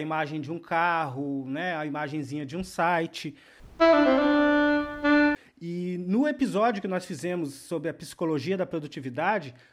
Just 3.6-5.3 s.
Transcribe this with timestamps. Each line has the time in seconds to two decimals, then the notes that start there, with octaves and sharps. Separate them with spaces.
3.81 E4
3.94 D4
4.06 C4
4.18 D4
5.04 D4